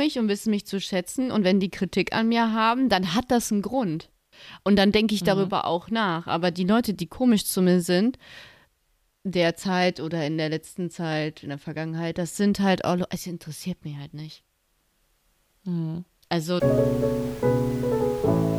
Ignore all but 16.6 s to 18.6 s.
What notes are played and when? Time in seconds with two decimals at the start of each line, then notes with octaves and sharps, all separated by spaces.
16.61 C#2 B2 C#5
16.70 D#5
16.78 A4 C#5
17.02 A4 C#5
17.43 C#2 B2 G#4 B4
17.83 B4
17.92 A4
18.00 G#4 B4
18.24 A1 A2 E3 A4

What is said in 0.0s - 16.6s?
mich und wissen mich zu schätzen. Und wenn die Kritik an mir haben, dann hat das einen Grund. Und dann denke ich mhm. darüber auch nach. Aber die Leute, die komisch zu mir sind, derzeit oder in der letzten Zeit, in der Vergangenheit, das sind halt auch, es interessiert mich halt nicht. Mhm. Also